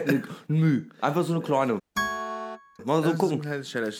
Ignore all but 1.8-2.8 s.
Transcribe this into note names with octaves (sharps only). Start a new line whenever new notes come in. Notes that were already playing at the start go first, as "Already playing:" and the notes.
A3 F#4 C#6 G#6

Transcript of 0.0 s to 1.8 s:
Nö, einfach so eine kleine.